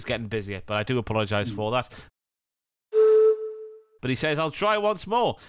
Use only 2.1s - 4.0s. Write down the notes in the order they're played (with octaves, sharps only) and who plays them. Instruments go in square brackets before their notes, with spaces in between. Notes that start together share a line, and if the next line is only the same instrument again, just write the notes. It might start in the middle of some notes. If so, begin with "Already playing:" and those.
[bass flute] A4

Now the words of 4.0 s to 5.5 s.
But he says, I'll try once more.